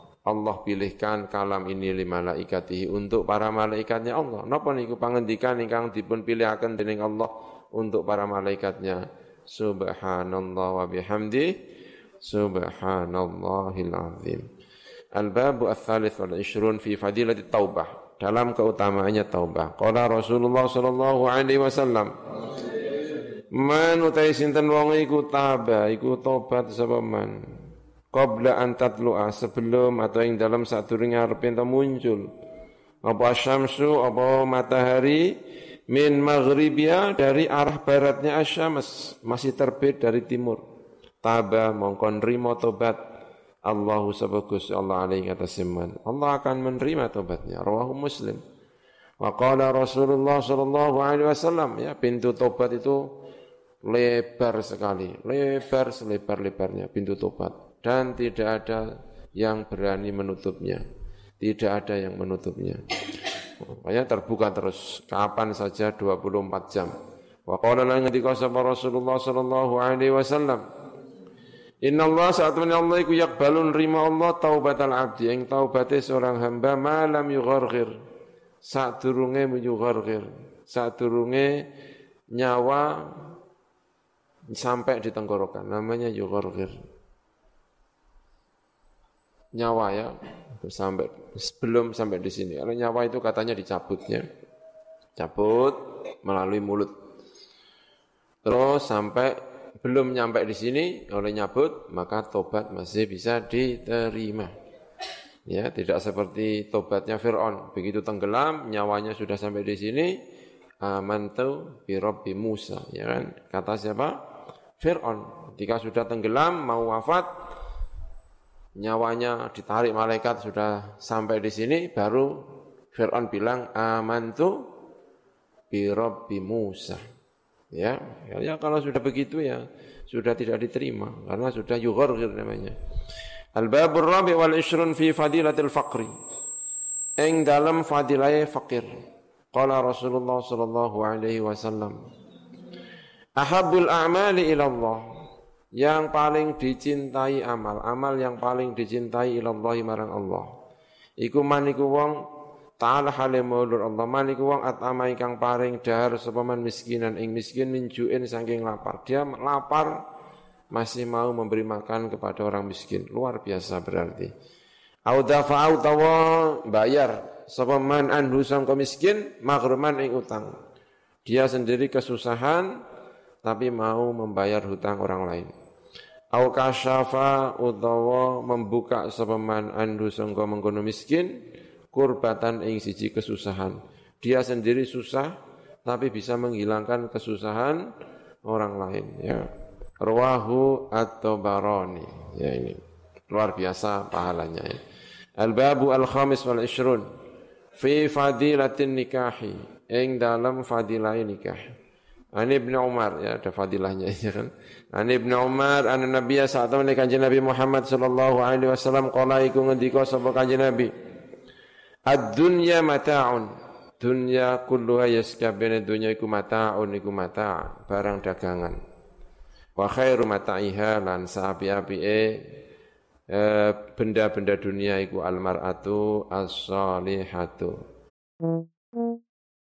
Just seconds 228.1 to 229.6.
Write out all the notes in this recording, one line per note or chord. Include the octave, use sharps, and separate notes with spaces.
E3
A#3